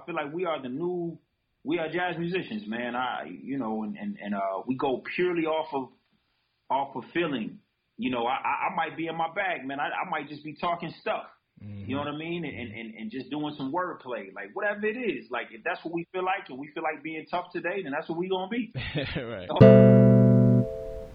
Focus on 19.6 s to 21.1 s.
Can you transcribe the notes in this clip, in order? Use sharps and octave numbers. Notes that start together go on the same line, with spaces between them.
B2 G3 A4 C5 E5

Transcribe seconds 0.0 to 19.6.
I feel like we are the new. We are jazz musicians, man. I, you know, and and, and uh, we go purely off of off of feeling. You know, I I might be in my bag, man. I, I might just be talking stuff. You know what I mean? And, and and just doing some wordplay, like whatever it is. Like if that's what we feel like, and we feel like being tough today, then that's what we gonna be. right.